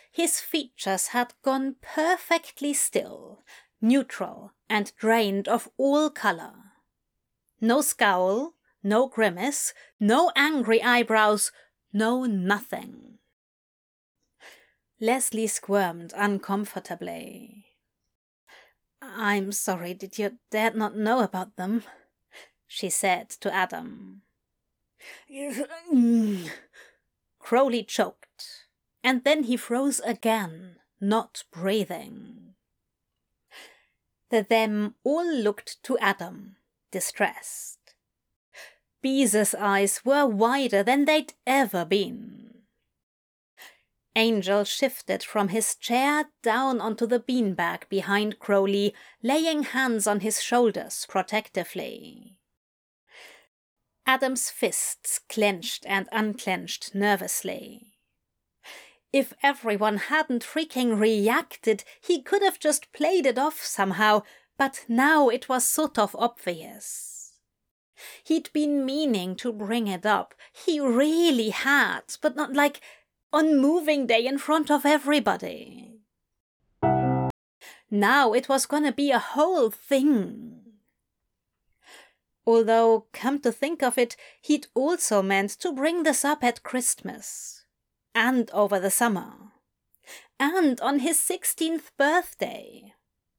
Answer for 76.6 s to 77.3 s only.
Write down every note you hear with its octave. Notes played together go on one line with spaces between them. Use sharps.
C2 E5 F#5
C3